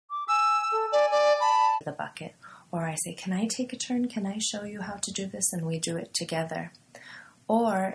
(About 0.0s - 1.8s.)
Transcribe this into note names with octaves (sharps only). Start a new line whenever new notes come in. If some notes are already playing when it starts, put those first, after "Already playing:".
D6
G#5 E6
A4
D5 G#5
D5
A5 B5